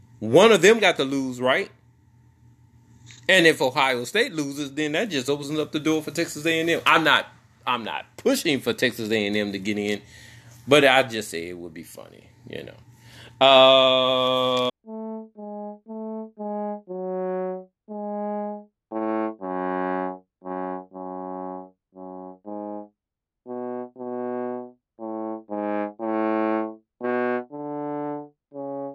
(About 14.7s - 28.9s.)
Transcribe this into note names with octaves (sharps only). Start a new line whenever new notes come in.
A3
G#3
A3
G#3
F#3
G#3
A2
F#2
F#2
F#2
F#2
G#2
B2
B2
A2
G#2
A2
B2
D3
C#3